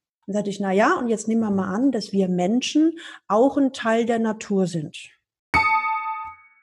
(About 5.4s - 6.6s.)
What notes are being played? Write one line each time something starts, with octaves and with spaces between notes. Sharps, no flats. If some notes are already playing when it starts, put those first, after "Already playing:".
A5 D#6 C#7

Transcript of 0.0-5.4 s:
Dann sagte ich, na ja, und jetzt nehmen wir mal an, dass wir Menschen auch ein Teil der Natur sind.